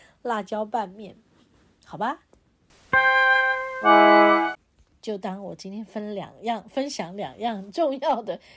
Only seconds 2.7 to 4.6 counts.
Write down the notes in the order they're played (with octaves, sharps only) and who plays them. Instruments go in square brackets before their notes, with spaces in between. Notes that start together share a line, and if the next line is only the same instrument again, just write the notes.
[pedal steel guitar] C5 [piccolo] G5
[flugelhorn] G#3 [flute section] E4 G#5 D6 [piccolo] F#5